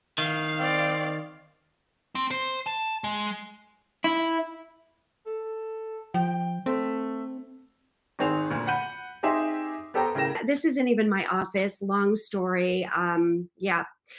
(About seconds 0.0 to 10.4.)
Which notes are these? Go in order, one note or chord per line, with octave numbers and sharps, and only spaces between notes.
D#3 F5
C4 D5
C4
C5
A5
G#3
E4
A4
F3 G5
A3 C4
G#1 D#3 C4 G#4 F7
D2 A#2
F#5 B5 G6 D#7
C4 D#4 G4 G#4 E5 C6
B3 G4 A4 C5 G5 A#5
A2 C#3 A#4 G5 A#6 E7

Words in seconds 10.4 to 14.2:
This isn't even my office. Long story. Um, yeah.